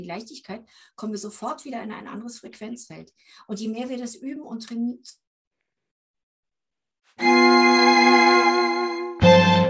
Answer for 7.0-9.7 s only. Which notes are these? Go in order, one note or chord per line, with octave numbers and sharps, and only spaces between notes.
B3 F4 G#5 C7
G2 F3 F#3 C5 A5